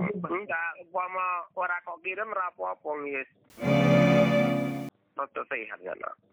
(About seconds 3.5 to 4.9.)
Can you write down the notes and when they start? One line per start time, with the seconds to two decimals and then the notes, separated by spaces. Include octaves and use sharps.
3.62 D2 C#3 F3 B3 D5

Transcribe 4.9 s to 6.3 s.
rada sehat kan.